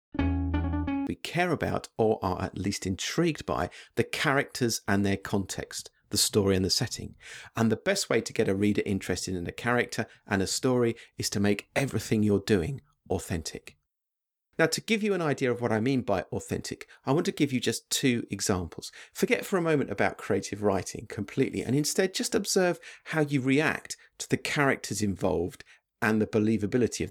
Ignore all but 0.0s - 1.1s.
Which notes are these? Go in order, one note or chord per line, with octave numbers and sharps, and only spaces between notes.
D4
E2 C#4
E2 D4
C#4
D4
C#4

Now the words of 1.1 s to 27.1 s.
we care about or are at least intrigued by the characters and their context, the story and the setting. And the best way to get a reader interested in a character and a story is to make everything you're doing authentic. Now, to give you an idea of what I mean by authentic, I want to give you just two examples. Forget for a moment about creative writing completely and instead just observe how you react to the characters involved and the believability of